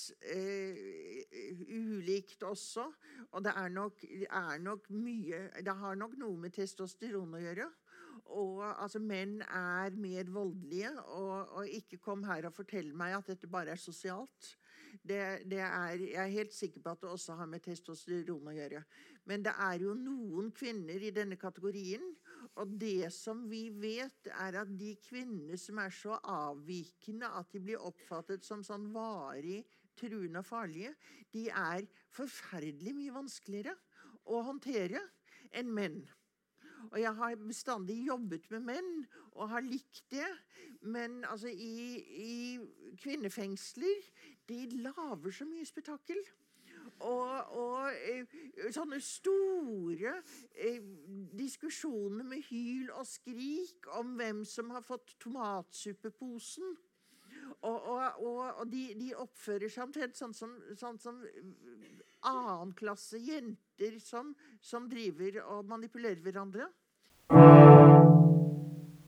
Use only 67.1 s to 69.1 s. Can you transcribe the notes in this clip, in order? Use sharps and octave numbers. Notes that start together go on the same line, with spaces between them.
D3 E3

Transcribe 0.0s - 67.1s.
eh, ulikt også. Og det er, nok, er nok mye Det har nok noe med testosteron å gjøre. Og altså, Menn er mer voldelige. Og, og, ikke kom her og fortell meg at dette bare er sosialt. Det, det er, jeg er helt sikker på at det også har med testosteron å gjøre. Men det er jo noen kvinner i denne kategorien. Og det som vi vet, er at de kvinnene som er så avvikende at de blir oppfattet som sånn varig truende og farlige, de er forferdelig mye vanskeligere å håndtere enn menn. Og jeg har bestandig jobbet med menn og har likt det. Men altså, i, i kvinnefengsler De lager så mye spetakkel. Og, og eh, sånne store eh, diskusjoner med hyl og skrik om hvem som har fått tomatsuppeposen. Og, og, og de, de, oppfører seg omtrent sånn som, sånn som annenklasse jenter som, som, driver og manipulerer hverandre.